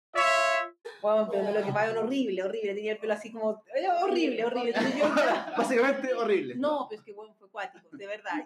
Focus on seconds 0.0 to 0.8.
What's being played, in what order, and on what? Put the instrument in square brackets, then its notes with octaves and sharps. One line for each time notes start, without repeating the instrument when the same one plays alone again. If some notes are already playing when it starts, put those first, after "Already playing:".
[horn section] F4 C#5 E5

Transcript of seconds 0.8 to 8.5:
Bueno, pero me lo quemaron horrible, horrible. Tenía el pelo así como. horrible, horrible. Básicamente horrible. no, pero es que bueno, fue cuático, de verdad.